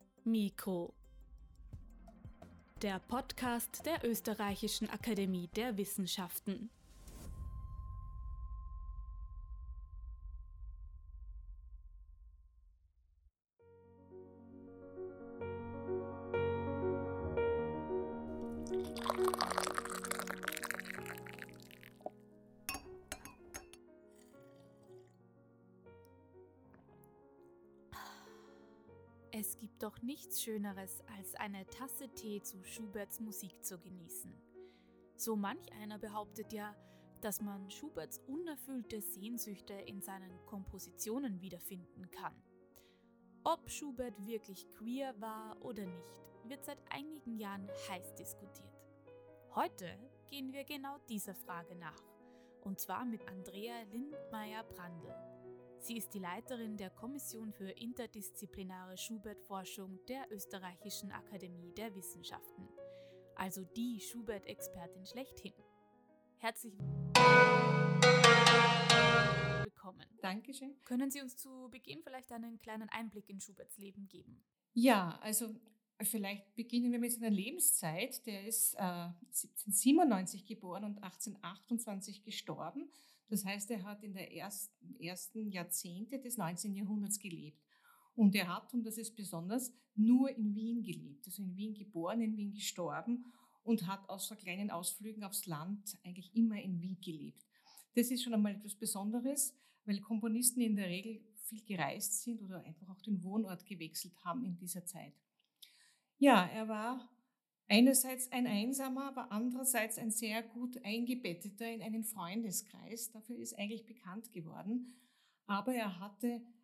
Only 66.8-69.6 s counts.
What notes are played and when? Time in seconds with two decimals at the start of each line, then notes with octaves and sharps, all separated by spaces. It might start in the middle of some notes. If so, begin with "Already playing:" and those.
Already playing: C#2 C#3 F3
67.15 D3 F3 A3 B3
68.02 B3
68.24 A#3
68.46 A#3
68.90 C#2 C3 D#3 A#3